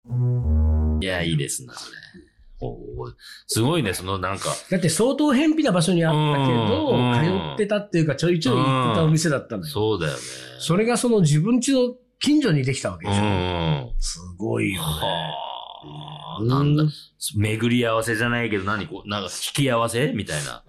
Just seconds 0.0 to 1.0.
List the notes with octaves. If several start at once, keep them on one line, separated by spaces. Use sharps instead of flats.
B2
D#2